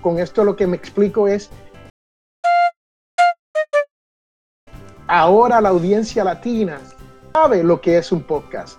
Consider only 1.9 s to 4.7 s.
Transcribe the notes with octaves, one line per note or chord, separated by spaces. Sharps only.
F5
F5
D#5
D5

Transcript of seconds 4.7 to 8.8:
ahora la audiencia latina sabe lo que es un podcast.